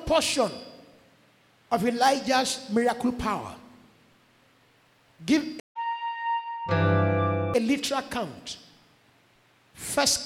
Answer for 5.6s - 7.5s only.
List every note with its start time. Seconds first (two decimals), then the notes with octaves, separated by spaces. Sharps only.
5.76 A#5
6.69 G2 E3 F3 D6